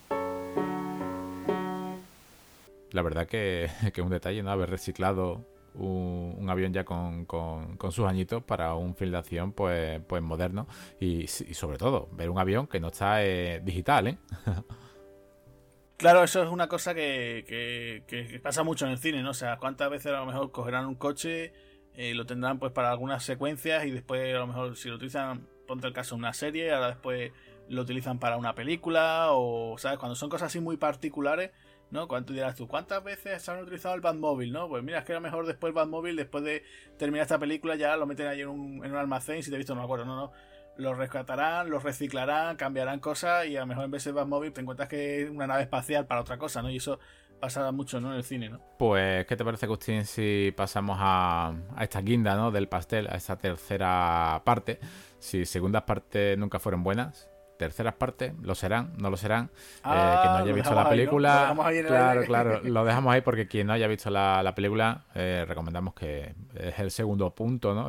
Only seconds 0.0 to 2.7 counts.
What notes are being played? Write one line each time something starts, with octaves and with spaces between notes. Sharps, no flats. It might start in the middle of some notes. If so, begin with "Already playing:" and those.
F#2 A4 C#5
D3 F#3
F#2
D3 F#3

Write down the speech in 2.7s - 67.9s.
la verdad que, que es un detalle, ¿no? Haber reciclado un, avión ya con, sus añitos para un film de acción pues, pues moderno y, sobre todo ver un avión que no está eh, digital, ¿eh? Claro, eso es una cosa que, que, pasa mucho en el cine, ¿no? O sea, cuántas veces a lo mejor cogerán un coche, eh, lo tendrán pues para algunas secuencias y después a lo mejor si lo utilizan, ponte el caso, una serie, ahora después lo utilizan para una película o, ¿sabes? Cuando son cosas así muy particulares, ¿no? ¿Cuánto dirás tú? ¿Cuántas veces se han utilizado el Batmóvil, no? Pues mira, es que a lo mejor después el Batmóvil, después de terminar esta película, ya lo meten ahí en un, en un almacén, si te he visto, no me acuerdo, no, no. Lo rescatarán, lo reciclarán, cambiarán cosas y a lo mejor en vez de Batmóvil te encuentras que es una nave espacial para otra cosa, ¿no? Y eso pasa mucho, ¿no? En el cine, ¿no? Pues, ¿qué te parece, Agustín, si pasamos a, a esta guinda, ¿no? Del pastel, a esta tercera parte. Si segundas partes nunca fueron buenas, terceras partes, lo serán, no lo serán. Eh, ah, quien no haya visto la película, claro, claro, lo dejamos ahí porque quien no haya visto la, película, eh, recomendamos que es el segundo punto, ¿no?